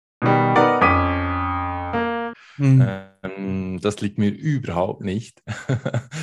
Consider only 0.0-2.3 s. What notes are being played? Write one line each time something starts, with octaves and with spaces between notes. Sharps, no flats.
B2 D#3 G3
B3 D#4 A#4 D5 F#5
F2 C#4 D6 B6 D#7
A#3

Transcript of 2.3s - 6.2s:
Mhm. Ähm, das liegt mir überhaupt nicht.